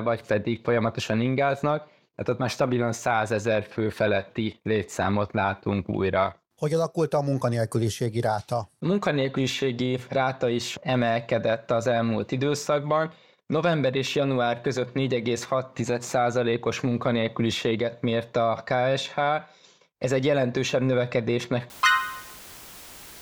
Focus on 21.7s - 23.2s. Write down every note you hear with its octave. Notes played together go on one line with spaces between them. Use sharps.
C6 D#6 E6 F#6 G6 A#6